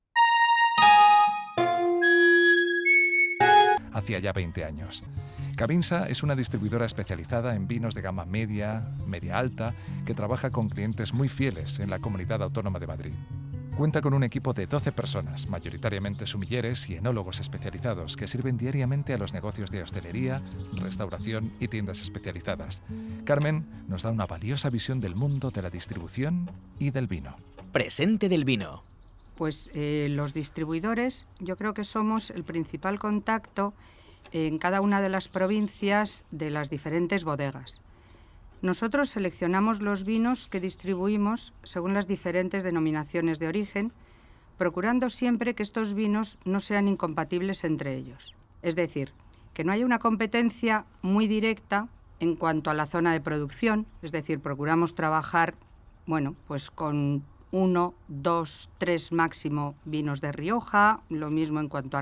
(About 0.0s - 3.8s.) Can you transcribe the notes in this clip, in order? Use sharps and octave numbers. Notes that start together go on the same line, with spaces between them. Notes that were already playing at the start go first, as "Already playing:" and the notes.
A#5
G#5 A#5 D#6
F4
G#6
C#7
F#4 G#4 G#5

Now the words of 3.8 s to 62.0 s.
hacía ya 20 años. Cabinsa es una distribuidora especializada en vinos de gama media, media alta, que trabaja con clientes muy fieles en la comunidad autónoma de Madrid. Cuenta con un equipo de 12 personas, mayoritariamente sumilleres y enólogos especializados, que sirven diariamente a los negocios de hostelería, restauración y tiendas especializadas. Carmen nos da una valiosa visión del mundo de la distribución y del vino. Presente del vino. Pues eh, los distribuidores yo creo que somos el principal contacto en cada una de las provincias de las diferentes bodegas. Nosotros seleccionamos los vinos que distribuimos según las diferentes denominaciones de origen, procurando siempre que estos vinos no sean incompatibles entre ellos. Es decir, que no haya una competencia muy directa en cuanto a la zona de producción, es decir, procuramos trabajar, bueno, pues con uno, dos, tres máximo vinos de Rioja, lo mismo en cuanto a